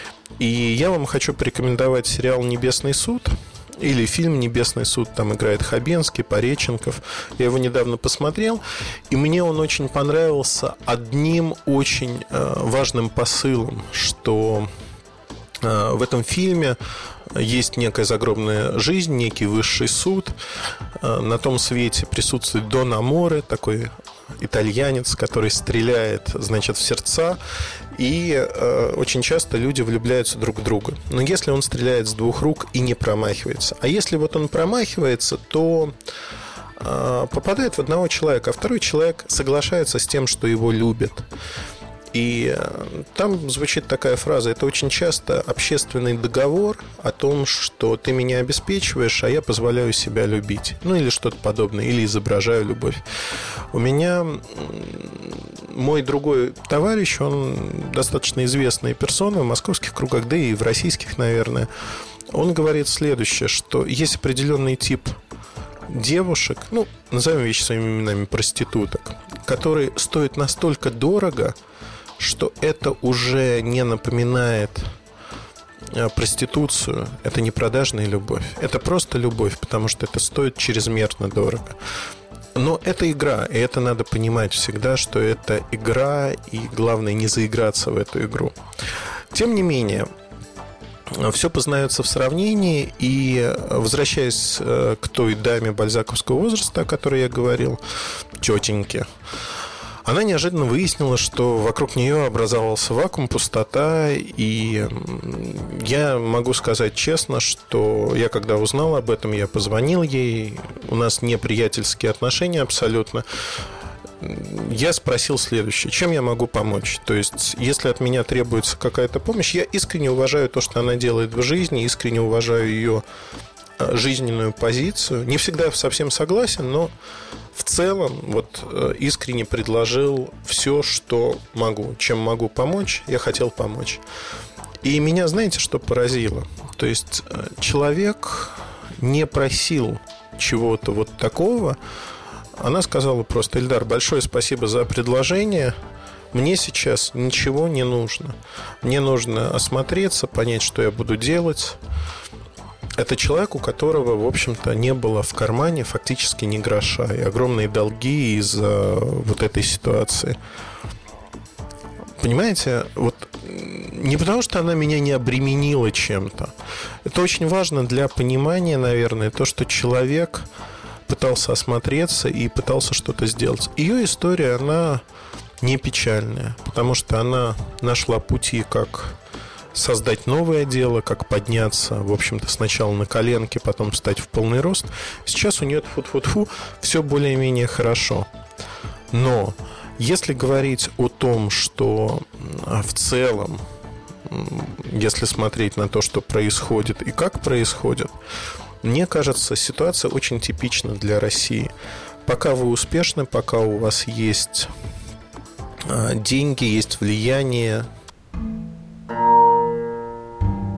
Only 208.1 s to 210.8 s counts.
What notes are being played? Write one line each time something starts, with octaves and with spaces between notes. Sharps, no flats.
E3 A3
A#2 A#5
G2 E3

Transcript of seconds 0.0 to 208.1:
И я вам хочу порекомендовать сериал «Небесный суд», или фильм «Небесный суд», там играет Хабенский, Пореченков. Я его недавно посмотрел, и мне он очень понравился одним очень э, важным посылом, что в этом фильме есть некая загробная жизнь, некий высший суд. Э, на том свете присутствует Дон Аморе, такой итальянец, который стреляет, значит, в сердца, и э, очень часто люди влюбляются друг в друга. Но если он стреляет с двух рук и не промахивается, а если вот он промахивается, то э, попадает в одного человека, а второй человек соглашается с тем, что его любят. И э, там звучит такая фраза, это очень часто общественный договор о том, что ты меня обеспечиваешь, а я позволяю себя любить. Ну или что-то подобное, или изображаю любовь. У меня мой другой товарищ, он достаточно известная персона в московских кругах, да и в российских, наверное. Он говорит следующее, что есть определенный тип девушек, ну, назовем вещи своими именами, проституток, которые стоят настолько дорого, что это уже не напоминает э, проституцию, это не продажная любовь, это просто любовь, потому что это стоит чрезмерно дорого. Но это игра, и это надо понимать всегда, что это игра, и главное не заиграться в эту игру. Тем не менее, все познается в сравнении, и возвращаясь э, к той даме бальзаковского возраста, о которой я говорил, тетеньке, она неожиданно выяснила, что вокруг нее образовался вакуум, пустота, и я могу сказать честно, что я когда узнал об этом, я позвонил ей, у нас не приятельские отношения абсолютно, я спросил следующее. Чем я могу помочь? То есть, если от меня требуется какая-то помощь, я искренне уважаю то, что она делает в жизни, искренне уважаю ее э, жизненную позицию. Не всегда совсем согласен, но в целом вот э, искренне предложил все, что могу. Чем могу помочь, я хотел помочь. И меня, знаете, что поразило? То есть, э, человек не просил чего-то вот такого, она сказала просто, Эльдар, большое спасибо за предложение. Мне сейчас ничего не нужно. Мне нужно осмотреться, понять, что я буду делать. Это человек, у которого, в общем-то, не было в кармане фактически ни гроша. И огромные долги из-за вот этой ситуации. Понимаете, вот не потому, что она меня не обременила чем-то. Это очень важно для понимания, наверное, то, что человек пытался осмотреться и пытался что-то сделать. Ее история, она не печальная, потому что она нашла пути, как создать новое дело, как подняться, в общем-то, сначала на коленке, потом встать в полный рост. Сейчас у нее фу-фу-фу все более-менее хорошо. Но если говорить о том, что в целом, если смотреть на то, что происходит и как происходит, мне кажется, ситуация очень типична для России. Пока вы успешны, пока у вас есть а, деньги, есть влияние,